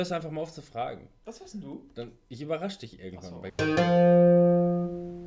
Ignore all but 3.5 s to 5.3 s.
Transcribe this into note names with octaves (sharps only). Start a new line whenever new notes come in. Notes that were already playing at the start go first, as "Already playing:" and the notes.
D#3
F3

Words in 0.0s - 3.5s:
hörst du einfach mal auf zu fragen. Was hast denn du? Dann, ich überrasche dich irgendwann so. bei